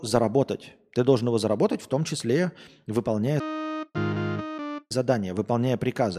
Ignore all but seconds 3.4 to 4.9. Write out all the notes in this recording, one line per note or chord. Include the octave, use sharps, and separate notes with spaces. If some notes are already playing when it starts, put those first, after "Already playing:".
Already playing: D#4
G#2 D#3 F4
F4
D#4
D4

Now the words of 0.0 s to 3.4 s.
заработать. Ты должен его заработать, в том числе выполняя